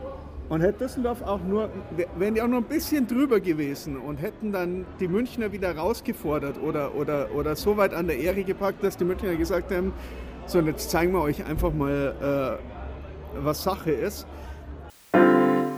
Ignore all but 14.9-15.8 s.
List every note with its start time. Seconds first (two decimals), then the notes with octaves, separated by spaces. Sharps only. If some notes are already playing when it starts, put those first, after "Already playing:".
15.14 D3 G3 C4 F4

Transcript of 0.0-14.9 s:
Und hätte Düsseldorf auch nur, wären die auch nur ein bisschen drüber gewesen und hätten dann die Münchner wieder rausgefordert oder, oder, oder so weit an der Ehre gepackt, dass die Münchner gesagt haben, so jetzt zeigen wir euch einfach mal, äh, was Sache ist.